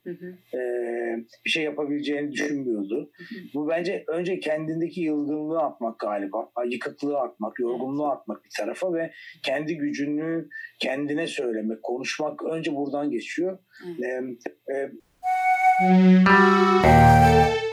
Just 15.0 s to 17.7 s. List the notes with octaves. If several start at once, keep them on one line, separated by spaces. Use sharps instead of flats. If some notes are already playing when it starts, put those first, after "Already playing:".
F#5
F#3
G3 F#4 E6
D#2 A#2 G5
A4